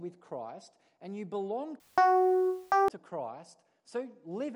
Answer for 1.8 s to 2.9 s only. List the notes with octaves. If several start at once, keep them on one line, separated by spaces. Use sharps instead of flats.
F#4
G4